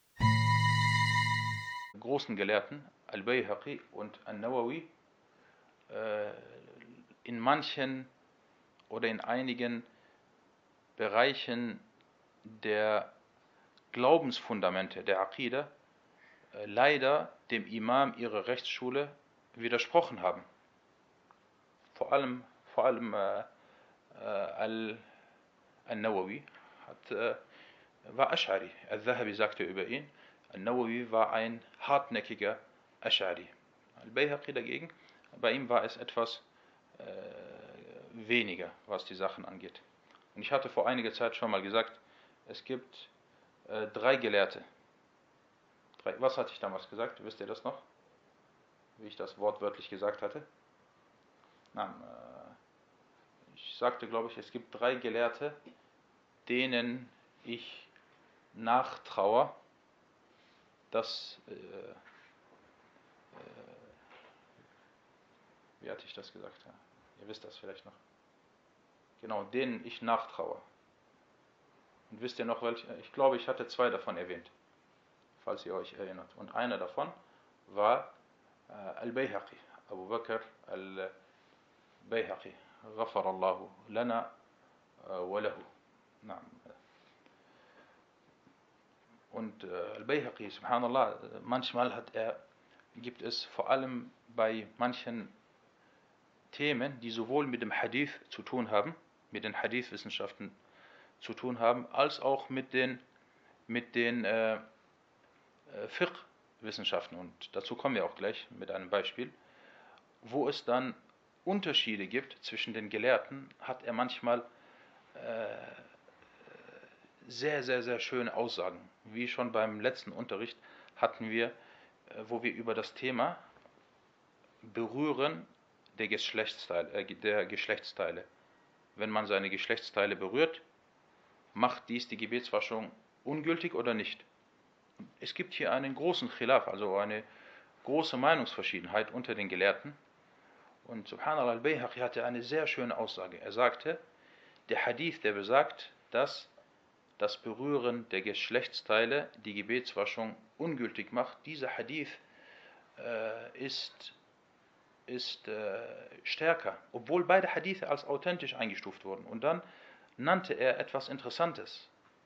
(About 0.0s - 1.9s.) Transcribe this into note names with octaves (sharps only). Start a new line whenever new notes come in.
A2 D#3 B5 A#6 C7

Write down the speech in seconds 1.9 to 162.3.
großen Gelehrten, Al-Bayhaqi und An-Nawawi, äh, in manchen oder in einigen Bereichen der Glaubensfundamente der Aqidah äh, leider dem Imam ihrer Rechtsschule widersprochen haben. Vor allem, vor allem äh, äh, Al-Nawawi äh, war Ash'ari. Al-Zahabi sagte über ihn, Al-Nawawi war ein hartnäckiger Ash'ari. Al-Bayhaqi dagegen, bei ihm war es etwas äh, weniger, was die Sachen angeht. Und ich hatte vor einiger Zeit schon mal gesagt, es gibt äh, drei Gelehrte. Drei, was hatte ich damals gesagt? Wisst ihr das noch? Wie ich das wortwörtlich gesagt hatte? Nein, äh, ich sagte, glaube ich, es gibt drei Gelehrte, denen ich nachtraue, dass. Äh, äh, wie hatte ich das gesagt? Ja, ihr wisst das vielleicht noch. Genau, denen ich nachtraue. Und wisst ihr noch welche? Ich glaube, ich hatte zwei davon erwähnt, falls ihr euch erinnert. Und einer davon war äh, Al-Bayhaqi, Abu Bakr Al-Bayhaqi. غفر الله لنا وله نعم und äh, Al-Bayhaqi, subhanallah, manchmal hat er, gibt es vor allem bei manchen Themen, die sowohl mit dem Hadith zu tun haben, mit den Hadith-Wissenschaften zu tun haben, als auch mit den, mit den äh, äh, Fiqh-Wissenschaften. Und dazu kommen wir auch gleich mit einem Beispiel. Wo es dann Unterschiede gibt zwischen den Gelehrten, hat er manchmal äh, sehr, sehr, sehr schöne Aussagen. Wie schon beim letzten Unterricht hatten wir, äh, wo wir über das Thema Berühren der Geschlechtsteile, äh, der Geschlechtsteile. Wenn man seine Geschlechtsteile berührt, macht dies die Gebetswaschung ungültig oder nicht? Es gibt hier einen großen Khilaf, also eine große Meinungsverschiedenheit unter den Gelehrten. Und Subhanallah al-Bayhaqi hatte eine sehr schöne Aussage. Er sagte, der Hadith, der besagt, dass das Berühren der Geschlechtsteile die Gebetswaschung ungültig macht, dieser Hadith äh, ist, ist äh, stärker, obwohl beide Hadithe als authentisch eingestuft wurden. Und dann nannte er etwas Interessantes.